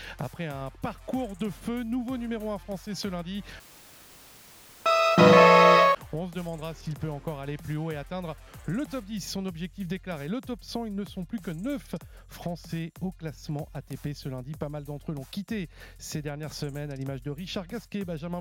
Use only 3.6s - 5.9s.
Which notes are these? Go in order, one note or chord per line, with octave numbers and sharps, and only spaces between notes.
E5 D#6
G2 B2 D#3 F3 B4 D#5 E5 D#6
F4 A4 C#5